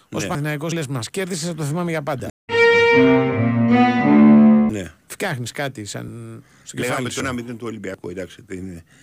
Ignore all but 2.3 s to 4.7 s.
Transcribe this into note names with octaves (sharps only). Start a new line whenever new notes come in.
A#4
C3
A#2
B3
D2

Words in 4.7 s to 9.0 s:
Ναι. Φτιάχνεις κάτι σαν. στο Λέγαμε κεφάλι σου. το ένα μηδέν του Ολυμπιακού, εντάξει. δεν είναι.